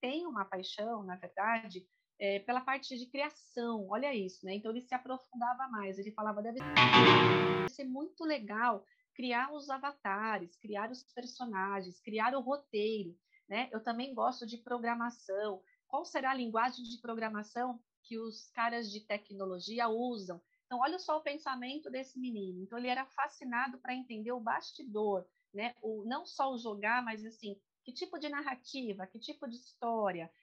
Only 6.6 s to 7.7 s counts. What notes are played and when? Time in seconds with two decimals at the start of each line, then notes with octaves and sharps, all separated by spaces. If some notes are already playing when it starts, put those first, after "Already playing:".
Already playing: F2 D3
6.78 B2
6.94 G2 B2 D#3 F#3 A#3
7.06 A#2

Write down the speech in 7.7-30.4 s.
ser muito legal criar os avatares, criar os personagens, criar o roteiro. Né? Eu também gosto de programação. Qual será a linguagem de programação que os caras de tecnologia usam. Então, olha só o pensamento desse menino. Então, ele era fascinado para entender o bastidor, né? O, não só o jogar, mas assim, que tipo de narrativa, que tipo de história,